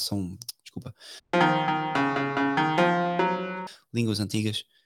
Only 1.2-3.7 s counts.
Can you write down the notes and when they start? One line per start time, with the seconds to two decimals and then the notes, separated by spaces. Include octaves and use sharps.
1.33 F3
1.41 D#3
1.68 D#3
1.95 C#3
2.16 C#3
2.37 C#3
2.57 D#3
2.78 F3
3.19 F#3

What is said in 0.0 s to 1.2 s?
são, desculpa,